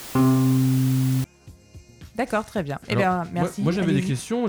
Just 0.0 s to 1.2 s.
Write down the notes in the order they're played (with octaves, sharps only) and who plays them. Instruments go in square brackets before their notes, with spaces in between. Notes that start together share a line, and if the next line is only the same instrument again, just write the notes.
[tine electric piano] C3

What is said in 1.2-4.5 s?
D'accord, très bien. Eh bien, merci. Moi, moi, j'avais des questions.